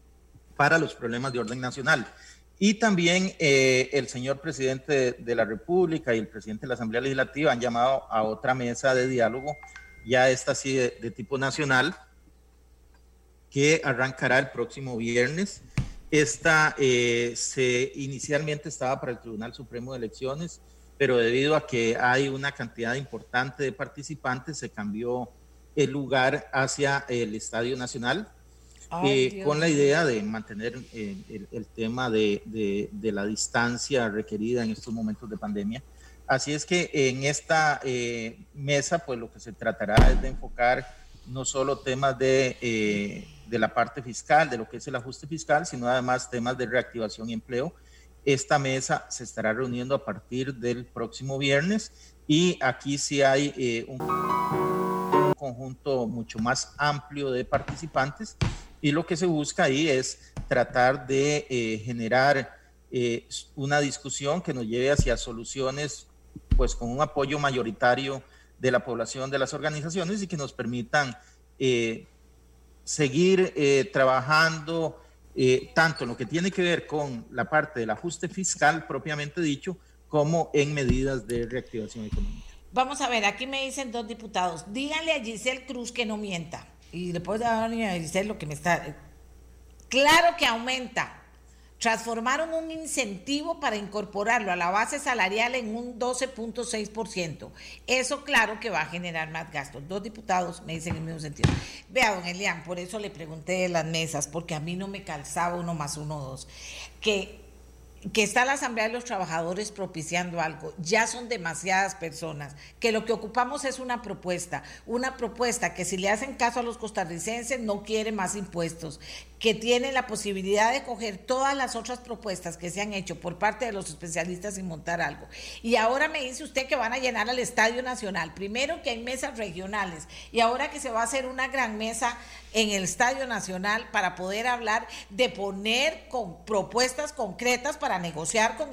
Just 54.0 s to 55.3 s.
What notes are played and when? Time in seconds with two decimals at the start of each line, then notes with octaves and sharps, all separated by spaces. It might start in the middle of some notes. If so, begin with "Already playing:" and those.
Already playing: D#2 D#3 F#3
54.09 C#6 D#6
54.24 C6
54.29 B5 C#6
54.51 D#2 D#3 F#3
55.12 D3 F#3 A#5 C6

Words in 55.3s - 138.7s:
conjunto mucho más amplio de participantes y lo que se busca ahí es tratar de eh, generar eh, una discusión que nos lleve hacia soluciones, pues con un apoyo mayoritario de la población, de las organizaciones y que nos permitan eh, seguir trabajando tanto en lo que tiene que ver con la parte del ajuste fiscal propiamente dicho, como en medidas de reactivación económica. Vamos a ver, aquí me dicen dos diputados, díganle a Giselle Cruz que no mienta y después de a decir lo que me está... Claro que aumenta. Transformaron un incentivo para incorporarlo a la base salarial en un 12.6%. Eso claro que va a generar más gastos. Dos diputados me dicen en el mismo sentido. Vea, don Elian, por eso le pregunté de las mesas, porque a mí no me calzaba uno más uno, dos. Que que está la Asamblea de los Trabajadores propiciando algo, ya son demasiadas personas, que lo que ocupamos es una propuesta, una propuesta que si le hacen caso a los costarricenses no quiere más impuestos, que tiene la posibilidad de coger todas las otras propuestas que se han hecho por parte de los especialistas y montar algo. Y ahora me dice usted que van a llenar al Estadio Nacional, primero que hay mesas regionales y ahora que se va a hacer una gran mesa en el Estadio Nacional para poder hablar de poner con propuestas concretas para negociar con